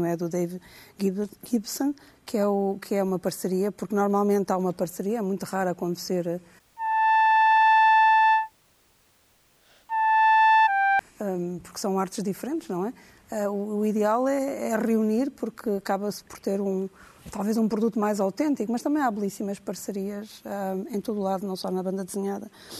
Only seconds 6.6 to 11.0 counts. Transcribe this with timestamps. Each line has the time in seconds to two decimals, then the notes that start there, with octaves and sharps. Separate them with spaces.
6.79 A5
9.92 A5
10.69 G5